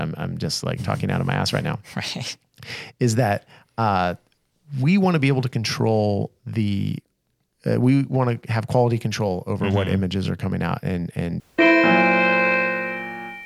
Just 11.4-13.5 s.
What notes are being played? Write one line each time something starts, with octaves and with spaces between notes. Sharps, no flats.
E4 C5 A#6 D7 G7
A#2 F#3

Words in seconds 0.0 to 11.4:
I'm I'm just like talking out of my ass right now. right. Is that uh, we want to be able to control the uh, we want to have quality control over what images are coming out and and